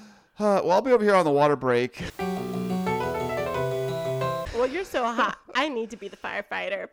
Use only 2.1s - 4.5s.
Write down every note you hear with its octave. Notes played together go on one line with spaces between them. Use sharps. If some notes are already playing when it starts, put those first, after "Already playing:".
F#3 G4
B1
B1
F#3
B2 A4
E2 B4
A4
B2
E5
E2 D5
C5
C3 B4
C3
E3
C3
E3 C5